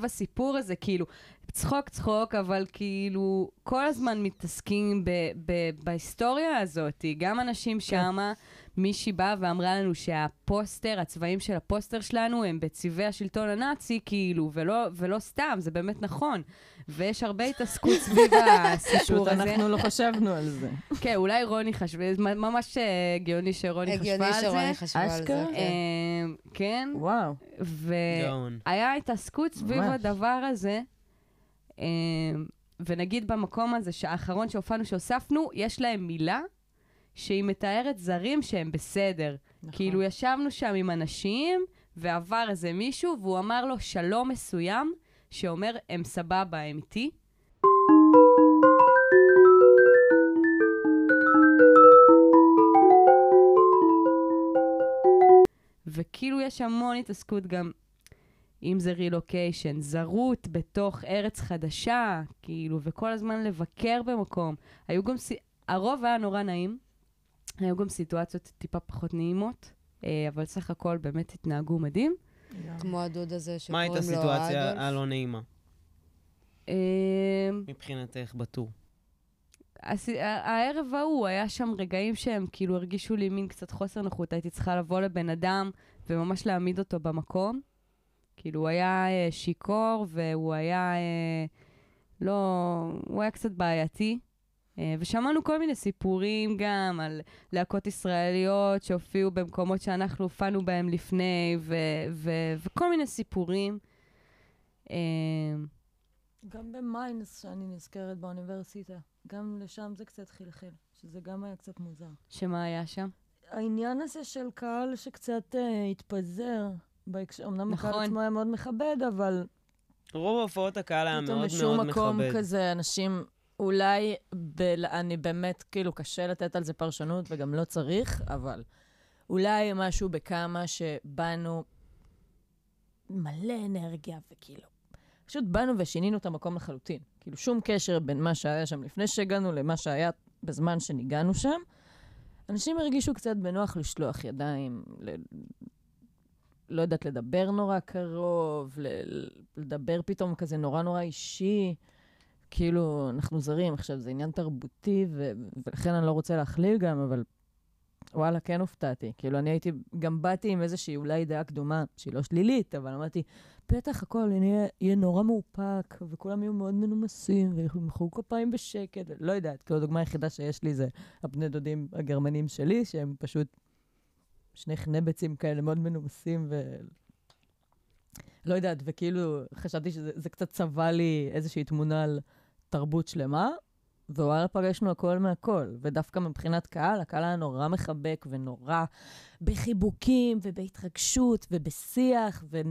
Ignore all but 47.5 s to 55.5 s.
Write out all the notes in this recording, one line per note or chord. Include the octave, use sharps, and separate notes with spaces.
G4 C6
D#4
B4 B5
D#4
C5 C6
B5
C5
G6
F#4 A6
G6
F#4
E6
B4
G6
B4
A6
E4 F#6
E4
A6
A4 G6
D#4
C5 F#6
F#6
E6
D#4
G6
B4 F#6
E6
B4
E6
E4
E4 B5
A4 B5
G5
F#4
F#5
C5 G5
F#4
A4 C6
B5
E4
B5
C5
E4
C5 G5
C5
F#4 G5
F#5
F#4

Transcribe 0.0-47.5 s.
הסיפור הזה, כאילו, צחוק צחוק, אבל כאילו, כל הזמן מתעסקים ב- ב- בהיסטוריה הזאת. גם אנשים שמה, מישהי באה ואמרה לנו שהפוסטר, הצבעים של הפוסטר שלנו הם בצבעי השלטון הנאצי, כאילו, ולא, ולא סתם, זה באמת נכון. ויש הרבה התעסקות סביב הסיפור הזה. אנחנו לא חשבנו על זה. כן, אולי רוני חשב, ממש אה, הגיוני שרוני חשבה הגיוני על זה. שרוני חשבה על זה. כן. אה, כן, וואו. והיה. התעסקות סביב. הדבר הזה, אה, ונגיד במקום הזה, שהאחרון שהופענו, שהוספנו, יש להם מילה שהיא מתארת זרים שהם בסדר. נכון. כאילו, ישבנו שם עם אנשים, ועבר איזה מישהו, והוא אמר לו שלום מסוים, שאומר, הם סבבה, הם איתי.